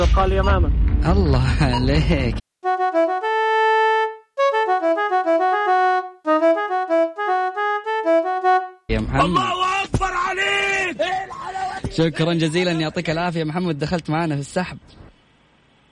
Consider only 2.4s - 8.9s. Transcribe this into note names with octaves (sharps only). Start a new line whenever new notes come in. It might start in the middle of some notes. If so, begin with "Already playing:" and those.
F#4
F#4
E4
F#4
A4
C#5
A4
F#4
E4
G#4
F#4
E4
F#4
G#4
F#4
D#4
E4
G#4
F#4
E4
G#4
F#4
G#4
A4
E4
F#4
F#4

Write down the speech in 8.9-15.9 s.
يا محمد. الله أكبر عليك. شكرا جزيلا يعطيك العافية. محمد دخلت معنا في السحب.